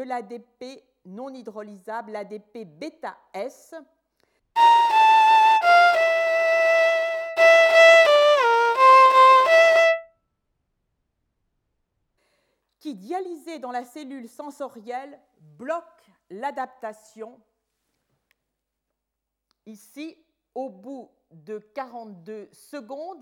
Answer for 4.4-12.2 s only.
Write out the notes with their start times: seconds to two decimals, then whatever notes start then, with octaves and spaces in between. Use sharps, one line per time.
4.58 A#5
4.94 A5
5.64 F5
5.99 E5
7.39 E5
7.73 E5
8.09 D5
8.43 A#4
8.79 C5
9.14 C5
9.49 E5